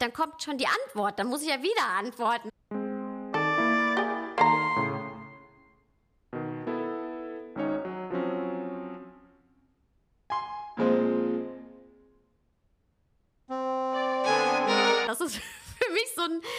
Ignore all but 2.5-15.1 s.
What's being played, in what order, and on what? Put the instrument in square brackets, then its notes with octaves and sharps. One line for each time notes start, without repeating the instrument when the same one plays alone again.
[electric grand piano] G#3 C4
[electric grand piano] D#3 [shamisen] A4 [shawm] D5
[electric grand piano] A#3 E4
[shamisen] G4 G#4
[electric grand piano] D#3 F5 [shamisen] A#3 A4 A#5 [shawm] C6
[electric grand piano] A2 C#3
B2 D#3
B3 E4 A4
G#1 G#2 C#4 D#4 C#5
F#3
F3 F#3 C4 C#4
[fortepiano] G#5 C6
A#2 F3 G#3 C4
[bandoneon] C4
[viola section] D5
[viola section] D3 B3 D4 [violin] G#5
[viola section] G#3 D5 F#5 [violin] A#4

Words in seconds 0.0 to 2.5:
Dann kommt schon die Antwort. Dann muss ich ja wieder antworten.